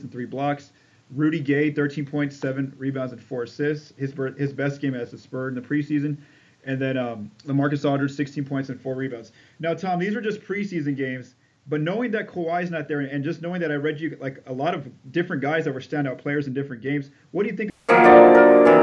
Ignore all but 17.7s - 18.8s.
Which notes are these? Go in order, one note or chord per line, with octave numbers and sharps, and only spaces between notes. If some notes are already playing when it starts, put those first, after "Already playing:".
D#3 F3 F#3 A#3
D3 D#4 D5
A#4
C3 D#3 E3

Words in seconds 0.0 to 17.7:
and three blocks. Rudy Gay, 13 points, seven rebounds, and four assists. His his best game as a Spur in the preseason. And then um, Lamarcus Aldridge, 16 points and four rebounds. Now, Tom, these are just preseason games, but knowing that Kawhi's not there and just knowing that I read you like a lot of different guys that were standout players in different games, what do you think